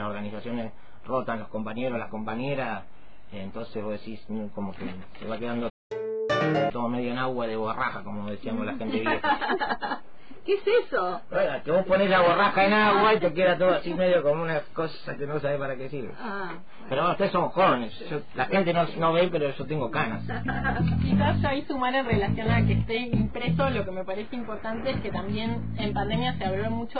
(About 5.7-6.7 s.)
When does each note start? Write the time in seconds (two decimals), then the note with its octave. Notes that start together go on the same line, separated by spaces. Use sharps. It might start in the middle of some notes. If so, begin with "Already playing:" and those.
5.91 A3
6.30 D3 G3 F#4 D5 A6
6.41 D#3
6.54 G#3 C#4 F4 F5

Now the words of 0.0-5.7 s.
las organizaciones rotan los compañeros, las compañeras entonces vos decís mm, como que se va quedando